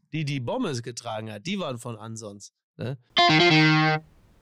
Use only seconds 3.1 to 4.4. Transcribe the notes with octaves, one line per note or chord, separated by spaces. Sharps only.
F4
D#3
F3
D#3